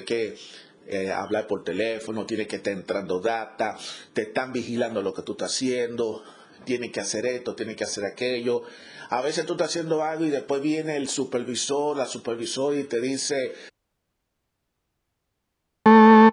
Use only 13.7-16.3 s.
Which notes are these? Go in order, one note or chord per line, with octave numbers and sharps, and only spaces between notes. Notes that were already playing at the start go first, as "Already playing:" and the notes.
A3